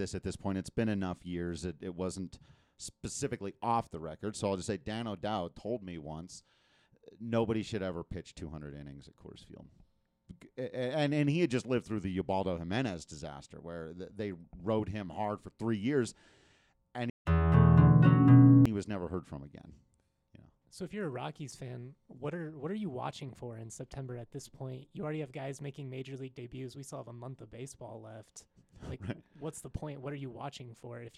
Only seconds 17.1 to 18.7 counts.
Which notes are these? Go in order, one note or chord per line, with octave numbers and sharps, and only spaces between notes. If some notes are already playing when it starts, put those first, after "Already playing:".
E2
B2 A3
D3
F#3 C#4 F#4
B2